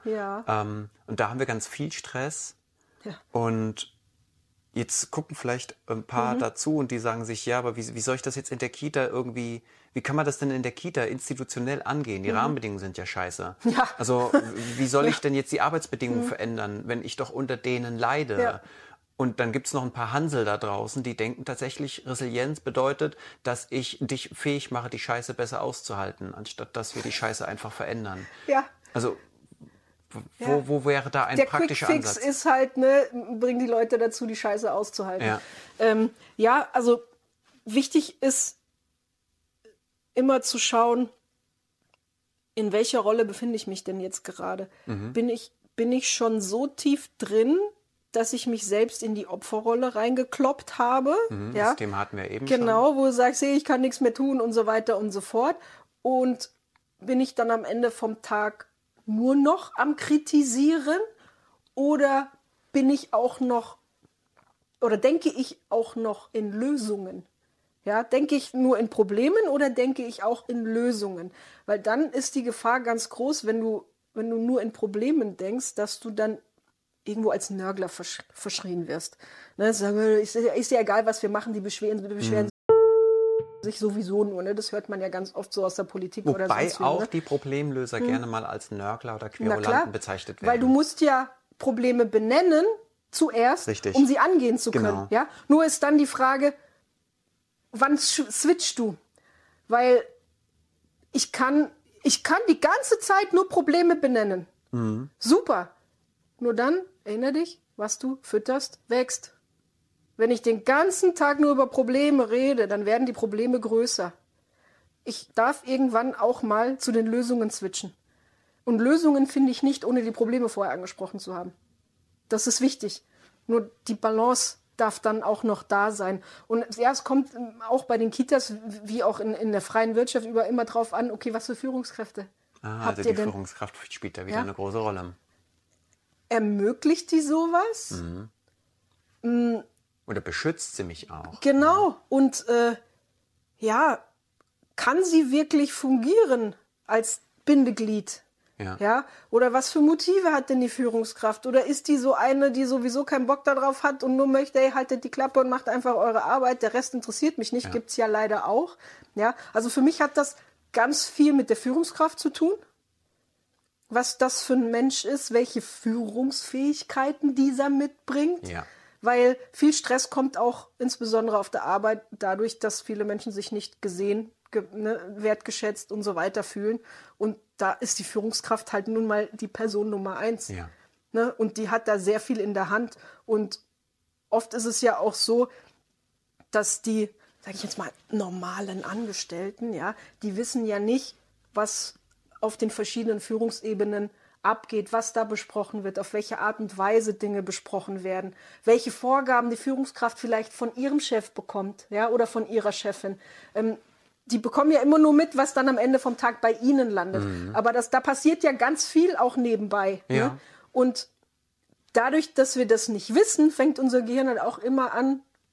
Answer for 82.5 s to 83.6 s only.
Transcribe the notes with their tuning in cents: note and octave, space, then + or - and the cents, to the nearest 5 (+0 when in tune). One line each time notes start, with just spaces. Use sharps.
A4 +25